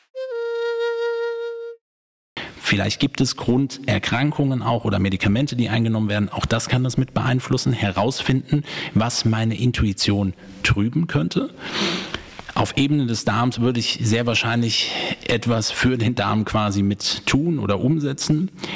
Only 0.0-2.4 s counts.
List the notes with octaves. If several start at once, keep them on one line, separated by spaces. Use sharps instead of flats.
C5
C5
A#4